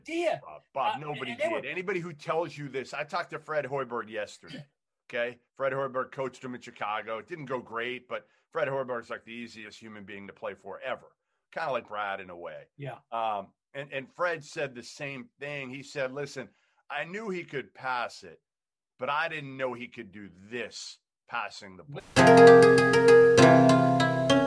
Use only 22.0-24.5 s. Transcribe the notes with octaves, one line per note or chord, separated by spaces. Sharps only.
C3 F3 G#4
A#4
G#4
G4
G#4
G#4
A#4
G#4
C3 E3 F4
F4
E4
C#4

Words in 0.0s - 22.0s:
idea. Bob, Bob Uh, nobody did. were- Anybody who tells you this, I talked to Fred Hoiberg yesterday. Okay. Fred Hoiberg coached him in Chicago. It didn't go great, but Fred Hoiberg's like the easiest human being to play for ever. Kind of like Brad in a way. Yeah. Um, and, and Fred said the same thing. He said, listen, I knew he could pass it, but I didn't know he could do this passing the ball.